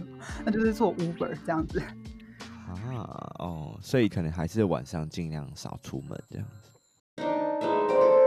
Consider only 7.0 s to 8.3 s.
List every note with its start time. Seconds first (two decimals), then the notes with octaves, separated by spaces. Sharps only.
7.18 D4 D#4
7.61 G#3 D#4 B4 E5
7.89 C4 D5
8.01 A4